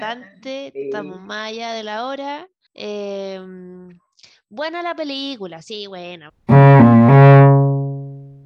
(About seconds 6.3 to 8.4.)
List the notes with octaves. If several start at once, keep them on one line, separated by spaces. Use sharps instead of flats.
C#3
A#2
C#3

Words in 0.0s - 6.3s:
bastante, Sí. estamos más allá de la hora. Eh, buena la película, sí, buena.